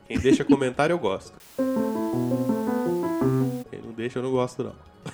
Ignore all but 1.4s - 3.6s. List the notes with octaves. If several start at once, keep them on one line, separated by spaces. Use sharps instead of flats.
C4
A3
E4
B2
C4
A3
B3
F3
E4
C3
B3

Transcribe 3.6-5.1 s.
Quem não deixa eu não gosto, não.